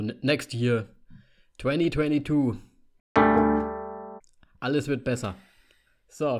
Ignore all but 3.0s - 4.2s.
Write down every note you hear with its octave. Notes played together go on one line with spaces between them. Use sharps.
D2 G3 A3
D2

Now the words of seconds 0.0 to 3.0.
ne- next year. 2022.